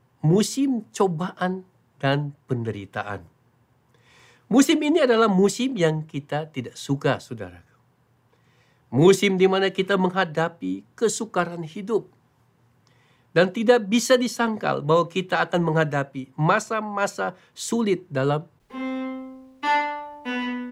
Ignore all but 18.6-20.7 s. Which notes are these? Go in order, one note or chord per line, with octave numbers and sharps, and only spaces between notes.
C4
D4
B3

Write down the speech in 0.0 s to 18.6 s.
musim cobaan dan penderitaan. Musim ini adalah musim yang kita tidak suka, saudara. Musim di mana kita menghadapi kesukaran hidup. Dan tidak bisa disangkal bahwa kita akan menghadapi masa-masa sulit dalam